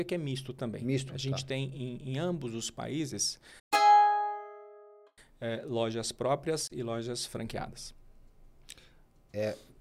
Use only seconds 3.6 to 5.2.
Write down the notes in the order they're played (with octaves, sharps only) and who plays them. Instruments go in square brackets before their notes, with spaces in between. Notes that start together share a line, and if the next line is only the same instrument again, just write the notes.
[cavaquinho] G#4 D#5 E5 G#5